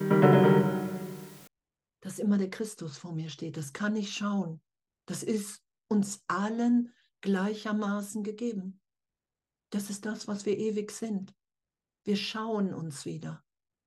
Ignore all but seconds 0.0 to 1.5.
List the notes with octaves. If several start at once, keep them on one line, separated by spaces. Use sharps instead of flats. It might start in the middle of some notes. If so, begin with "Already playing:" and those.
Already playing: D#3 G3
D#3 G3
D3 F#3
D3 F#3
D#3 G3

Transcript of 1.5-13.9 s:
dass immer der Christus vor mir steht. Das kann ich schauen. Das ist uns allen gleichermaßen gegeben. Das ist das, was wir ewig sind. Wir schauen uns wieder.